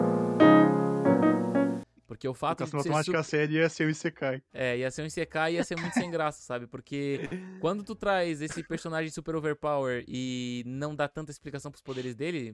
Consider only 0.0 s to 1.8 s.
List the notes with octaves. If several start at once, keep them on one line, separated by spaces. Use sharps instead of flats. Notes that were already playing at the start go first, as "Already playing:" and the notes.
Already playing: A#2 F3 G#3 B3
C#3 F3 G#3 D#4
A#2 F#3 B3 C#4
D#4
C#4